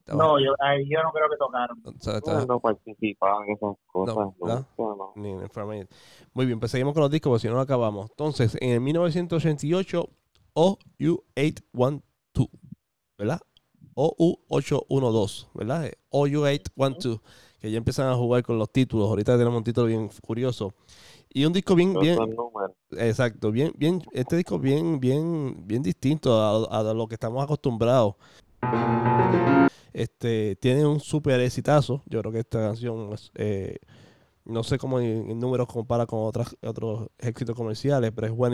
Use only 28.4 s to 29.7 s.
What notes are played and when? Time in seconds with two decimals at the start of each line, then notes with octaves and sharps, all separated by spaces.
28.63 B2
28.73 A#2
28.82 B2
28.91 A#2
29.05 B2
29.19 F#3
29.34 F3
29.47 C#3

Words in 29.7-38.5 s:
Este, tiene un súper exitazo. Yo creo que esta canción es, eh, no sé cómo en, en números compara con otras, otros éxitos comerciales, pero es When